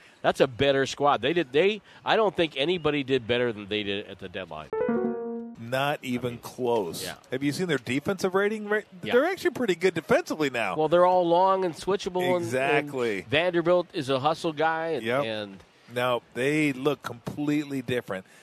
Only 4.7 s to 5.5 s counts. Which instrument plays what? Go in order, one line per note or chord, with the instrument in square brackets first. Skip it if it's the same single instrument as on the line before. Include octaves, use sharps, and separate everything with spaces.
[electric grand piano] A4
B4
A#3
F#4
A#3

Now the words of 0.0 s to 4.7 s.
That's a better squad. They did. They. I don't think anybody did better than they did at the deadline.